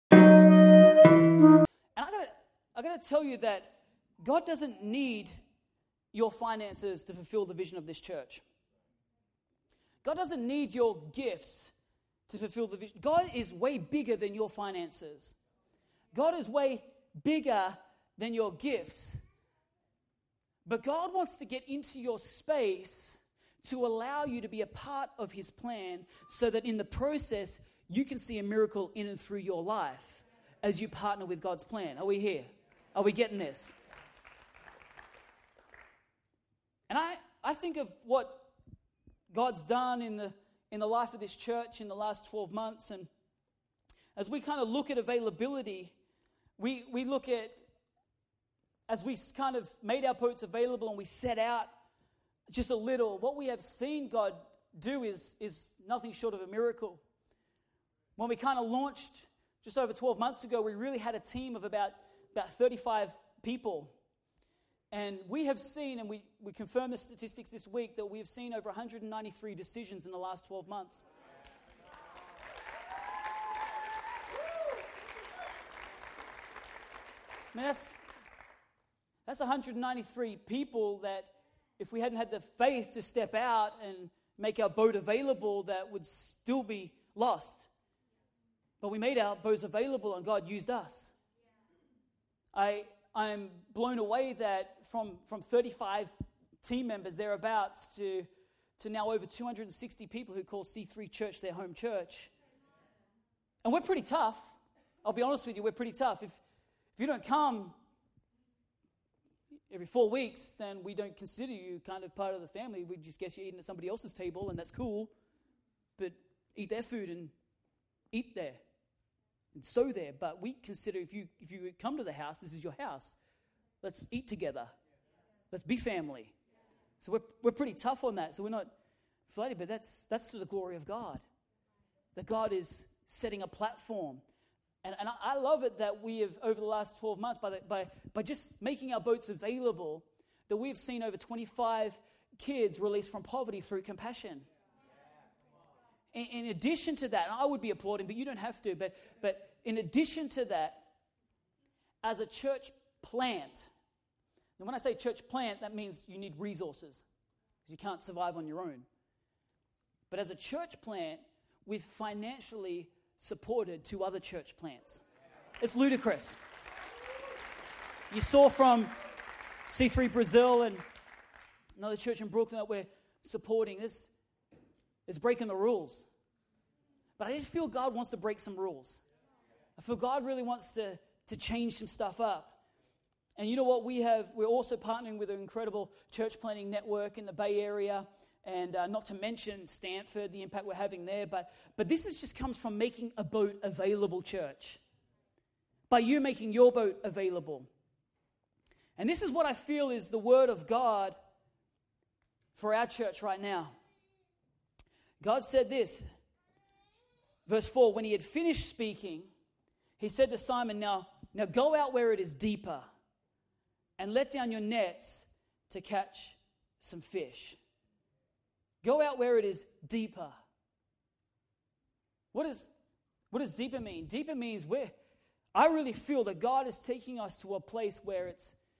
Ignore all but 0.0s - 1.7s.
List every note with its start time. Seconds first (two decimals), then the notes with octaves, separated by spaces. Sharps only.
0.12 F#3 D#4 D#5
0.48 D#5
1.05 E3
1.39 D#4